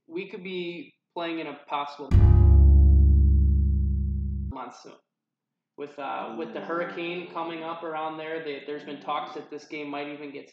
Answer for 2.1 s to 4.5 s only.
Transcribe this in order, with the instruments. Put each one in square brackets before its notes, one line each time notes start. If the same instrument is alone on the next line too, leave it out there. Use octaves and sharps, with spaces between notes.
[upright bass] C#2 G2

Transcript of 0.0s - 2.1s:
we could be playing in a possible